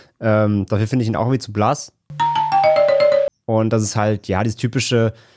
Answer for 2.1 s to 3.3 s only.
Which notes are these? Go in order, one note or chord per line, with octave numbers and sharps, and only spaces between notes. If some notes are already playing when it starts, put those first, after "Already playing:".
Already playing: D3
A#5
A5
G5
D#5
D5
C#5
D5
C#5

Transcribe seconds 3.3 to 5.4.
Und das ist halt, ja, dieses typische